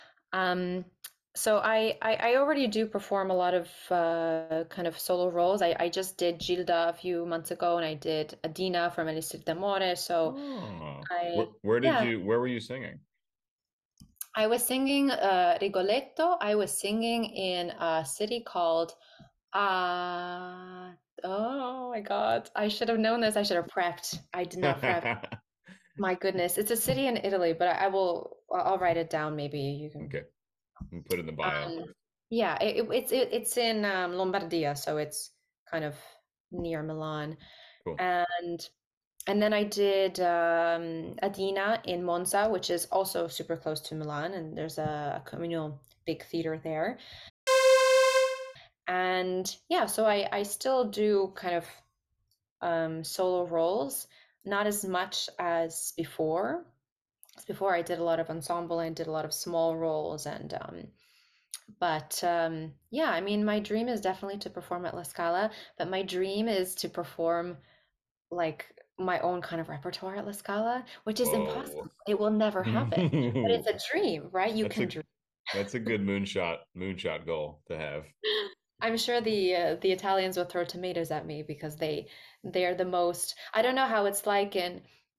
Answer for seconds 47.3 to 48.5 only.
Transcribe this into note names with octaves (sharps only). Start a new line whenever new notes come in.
C5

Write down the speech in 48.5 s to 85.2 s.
and yeah, so I I still do kind of um, solo roles, not as much as before. As before, I did a lot of ensemble and did a lot of small roles, and um, but um, yeah, I mean, my dream is definitely to perform at La Scala, but my dream is to perform like my own kind of repertoire at La Scala, which is impossible. It will never happen. But it's a dream, right? You That's can a- dream. That's a good moonshot moonshot goal to have. I'm sure the uh, the Italians will throw tomatoes at me because they they're the most. I don't know how it's like in